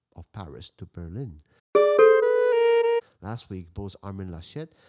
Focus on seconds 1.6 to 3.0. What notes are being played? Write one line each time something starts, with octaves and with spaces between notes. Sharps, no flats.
G#4 D5
A4 C5
B4
A#4
A#4